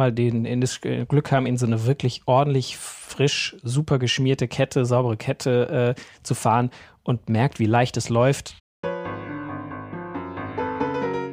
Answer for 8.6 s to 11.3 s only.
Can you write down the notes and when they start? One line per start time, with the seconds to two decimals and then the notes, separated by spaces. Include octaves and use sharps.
8.83 F3 B4 C#5
9.05 G#1
9.27 D3
9.49 G#1
9.71 G#1
9.93 F3
10.14 F#2
10.37 G#1
10.58 F2 A4 B4
10.80 C#3 A4 B4
10.94 B4
11.01 F#3 A#4
11.13 A#4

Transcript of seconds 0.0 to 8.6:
mal den, in das Glück haben, in so eine wirklich ordentlich frisch, super geschmierte Kette, saubere Kette äh, zu fahren und merkt, wie leicht es läuft,